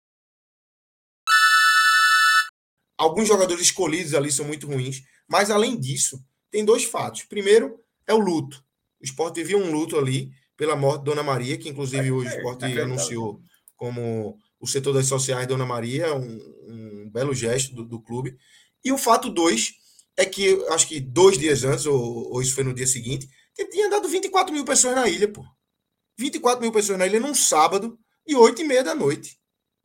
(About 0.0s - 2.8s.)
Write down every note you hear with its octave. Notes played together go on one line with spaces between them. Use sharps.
E6 F#6 A6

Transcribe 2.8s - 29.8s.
Alguns jogadores escolhidos ali são muito ruins. Mas, além disso, tem dois fatos. Primeiro é o luto. O esporte viu um luto ali pela morte de Dona Maria, que inclusive é, hoje o esporte é, anunciou como o setor das sociais Dona Maria, um, um belo gesto do, do, clube. E o fato dois é que, acho que dois dias antes, ou, ou isso foi no dia seguinte, tinha dado 24 mil pessoas na ilha, pô. 24 mil pessoas na ilha num sábado e 8 e meia da noite